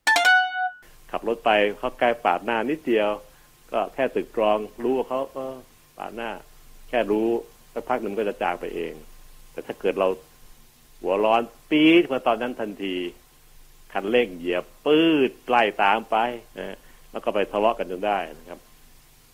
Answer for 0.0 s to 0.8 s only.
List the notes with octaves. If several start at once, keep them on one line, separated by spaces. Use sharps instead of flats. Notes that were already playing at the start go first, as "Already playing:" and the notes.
A5
F5
F#5